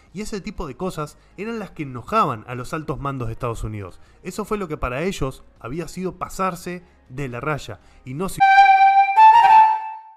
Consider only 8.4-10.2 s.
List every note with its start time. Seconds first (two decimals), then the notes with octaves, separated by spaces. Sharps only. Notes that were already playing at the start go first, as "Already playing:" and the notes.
Already playing: G5
9.17 A5
9.33 A#5
9.43 G5
9.48 A5